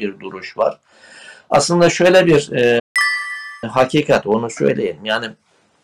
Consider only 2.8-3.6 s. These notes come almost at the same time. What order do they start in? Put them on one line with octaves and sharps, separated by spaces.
B6 D6 A6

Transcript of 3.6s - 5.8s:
hakikat, onu söyleyeyim. Yani